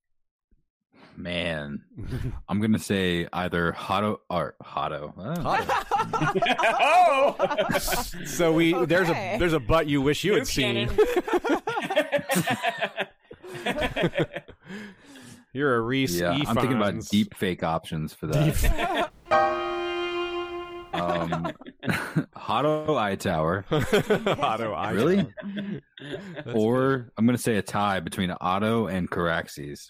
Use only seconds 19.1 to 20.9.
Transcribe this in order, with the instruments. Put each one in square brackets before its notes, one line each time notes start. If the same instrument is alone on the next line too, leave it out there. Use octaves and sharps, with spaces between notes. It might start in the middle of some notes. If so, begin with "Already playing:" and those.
[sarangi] F4 [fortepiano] D#5 G5 C#6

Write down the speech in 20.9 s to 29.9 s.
um, Hotto Hightower, Otto. I Really? That's or I'm gonna say a tie between Otto and Caraxes.